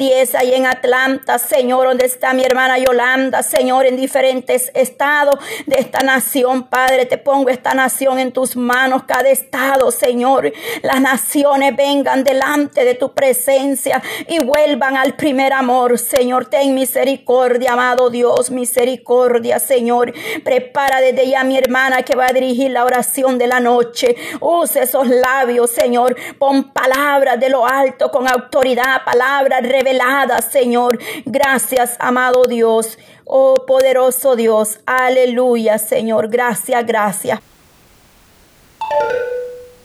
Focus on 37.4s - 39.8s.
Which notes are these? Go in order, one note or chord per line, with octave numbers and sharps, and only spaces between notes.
A5
D5
A#4
B4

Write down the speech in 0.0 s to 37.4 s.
diez ahí en Atlanta, Señor, donde está mi hermana Yolanda, Señor, en diferentes estados de esta nación, Padre. Te pongo esta nación en tus manos, cada estado, Señor. Las naciones vengan delante de tu presencia y vuelvan al primer amor, Señor. Ten misericordia, amado Dios, misericordia, Señor. Prepara desde ya mi hermana que va a dirigir la oración de la noche. Use esos labios, Señor. Pon palabras de lo alto con autoridad, palabras reveladas, Señor. Gracias, amado Dios. Oh poderoso Dios, aleluya, Señor. Gracias, gracias,